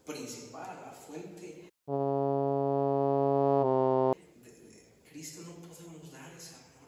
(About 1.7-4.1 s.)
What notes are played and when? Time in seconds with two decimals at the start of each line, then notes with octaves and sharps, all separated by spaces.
1.90 C#3
3.63 C3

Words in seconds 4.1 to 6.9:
de, Cristo, no podemos dar ese amor